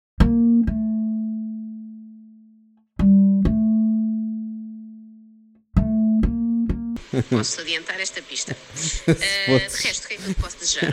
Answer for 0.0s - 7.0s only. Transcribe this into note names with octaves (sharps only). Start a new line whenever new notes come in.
A#3
A3
G3
A3
A3
A#3
A#3